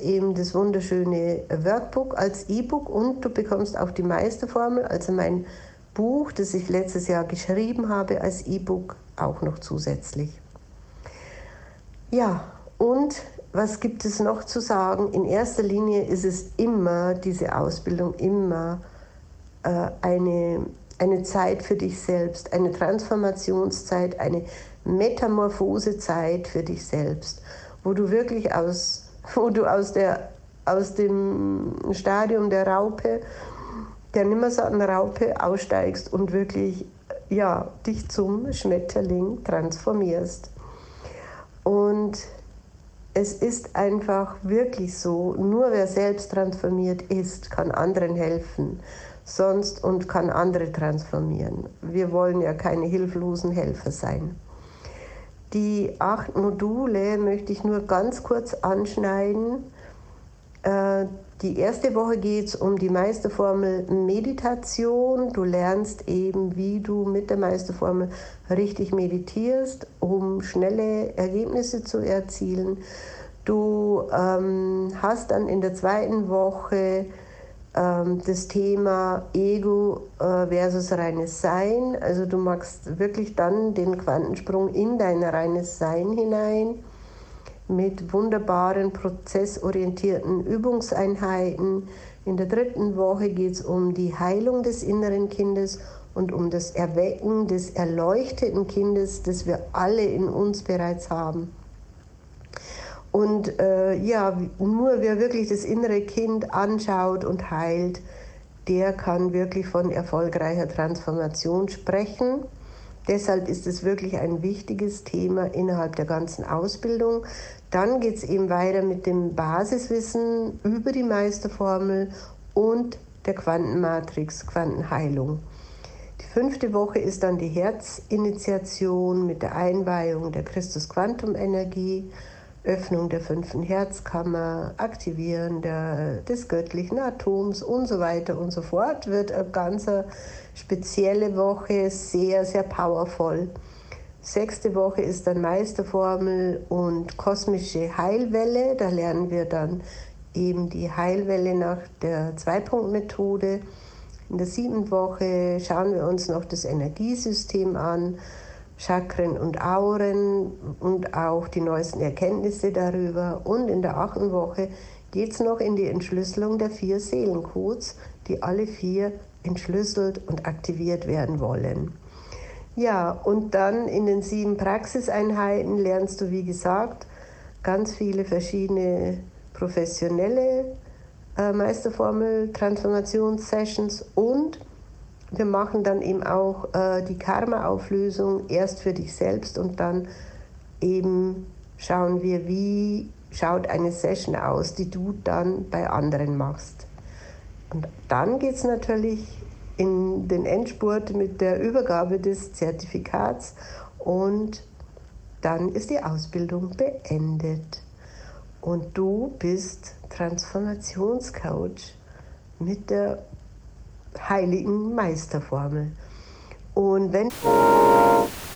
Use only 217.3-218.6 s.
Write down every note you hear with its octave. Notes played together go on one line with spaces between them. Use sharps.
C2 C#3 G#3 D4 F4 A#4